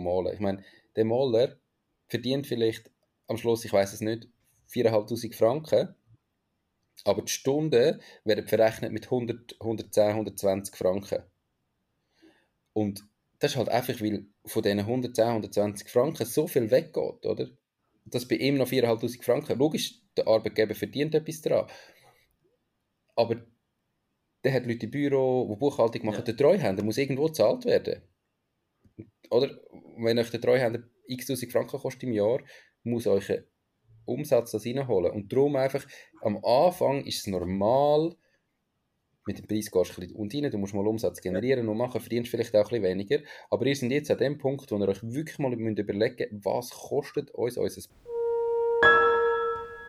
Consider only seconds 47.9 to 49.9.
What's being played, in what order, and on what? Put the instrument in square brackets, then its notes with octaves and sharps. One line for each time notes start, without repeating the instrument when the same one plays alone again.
[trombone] A#4
[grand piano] E6 G#6